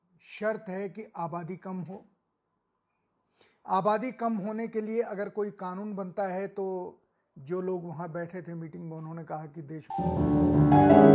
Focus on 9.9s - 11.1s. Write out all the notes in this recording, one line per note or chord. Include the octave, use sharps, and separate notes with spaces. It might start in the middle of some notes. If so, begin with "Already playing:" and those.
Already playing: G5 A5
E1
D2 D3
E1
D2 D3
G2 F#5 G#5
D#3 G#3 C#4 E4 E5 F#5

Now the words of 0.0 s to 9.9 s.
शर्त है कि आबादी कम हो। आबादी कम होने के लिए अगर कोई कानून बनता है तो जो लोग वहाँ बैठे थे मीटिंग में, उन्होंने कहा कि देश